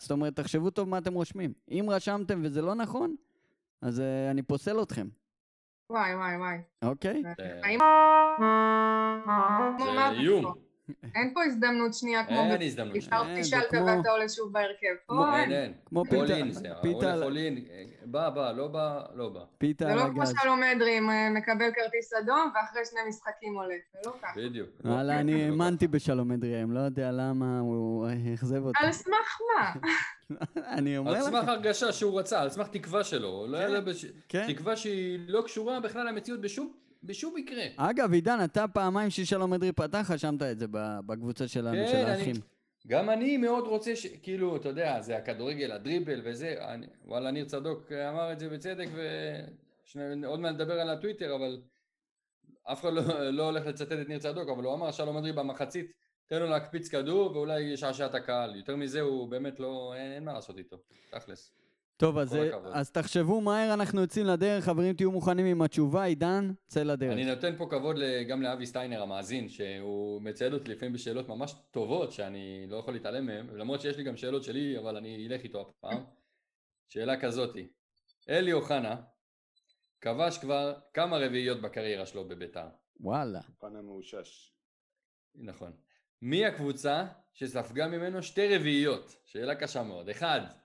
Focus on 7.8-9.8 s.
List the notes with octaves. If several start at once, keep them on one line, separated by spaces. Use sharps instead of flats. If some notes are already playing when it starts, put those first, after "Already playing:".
Already playing: D#4
A3
G#3
G3
G#3
B3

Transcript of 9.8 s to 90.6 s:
הוא זה אמר איום. פה? אין פה הזדמנות שנייה כמו... אין הזדמנות. אין, זה פישלת כמו- ואתה עולה שוב בהרכב. כמו- פה אין, אין. אין. כמו פיתה- זה, פיתה- הולך in, בא, בא, לא בא, לא בא. פיתה זה על לא כמו הגז. שלום אדרי אה, מקבל כרטיס אדום ואחרי שני משחקים עולה. זה לא ככה. בדיוק. וואלה, אני האמנתי בשלום אדריהם, לא יודע למה הוא אכזב אותי. על סמך מה? אני אומר על לך, סמך הרגשה שהוא רצה, על סמך תקווה שלו, לא בש- כן. תקווה שהיא לא קשורה בכלל למציאות בשום בשום מקרה. אגב, עידן, אתה פעמיים ששלום אדרי פתח, רשמת את זה בקבוצה שלנו, כן, של אני- האחים. גם אני מאוד רוצה, ש... כאילו, אתה יודע, זה הכדורגל, הדריבל וזה, אני... וואלה, ניר צדוק אמר את זה בצדק, ועוד מעט נדבר על הטוויטר, אבל אף אחד לא, לא הולך לצטט את ניר צדוק, אבל הוא אמר, שלום אדרי במחצית, תן לו להקפיץ כדור, ואולי ישעשע את הקהל. יותר מזה הוא באמת לא, אין, אין מה לעשות איתו, תכלס. טוב, אז, הכבוד. אז תחשבו מהר, אנחנו יוצאים לדרך, חברים, תהיו מוכנים עם התשובה, עידן, צא לדרך. אני נותן פה כבוד גם לאבי סטיינר המאזין, שהוא מצייד אותי לפעמים בשאלות ממש טובות שאני לא יכול להתעלם מהן, למרות שיש לי גם שאלות שלי, אבל אני אלך איתו הפעם. שאלה כזאתי, אלי אוחנה כבש כבר כמה רביעיות בקריירה שלו בביתר, וואלה. פן המאושש. נכון. מי הקבוצה שספגה ממנו שתי רביעיות? שאלה קשה מאוד. אחד,